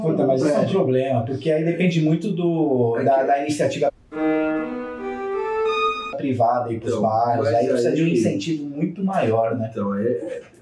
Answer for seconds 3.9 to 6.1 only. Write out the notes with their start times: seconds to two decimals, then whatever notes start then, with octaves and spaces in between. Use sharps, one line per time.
4.12 D#3
4.57 B3
5.00 G4
5.36 A4
5.68 D#6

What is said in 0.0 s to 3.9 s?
Puta, mas isso é um problema, porque aí depende muito do, é da, da, iniciativa